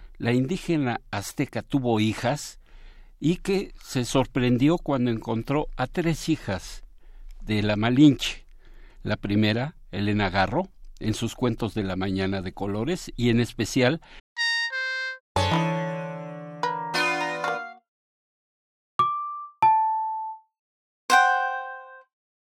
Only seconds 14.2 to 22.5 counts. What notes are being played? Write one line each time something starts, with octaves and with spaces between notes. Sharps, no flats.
A#5
C5
F#2 D3 G#4 C5 C#5 A5
E3 D#4 E4 D#5
A#3 B4
B3 D4 F4
A#5
A#3 F#4 F5
D6
A5
C5 F#5 G5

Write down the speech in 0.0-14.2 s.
la indígena azteca tuvo hijas y que se sorprendió cuando encontró a tres hijas de la Malinche. La primera, Elena Garro, en sus cuentos de la mañana de colores y en especial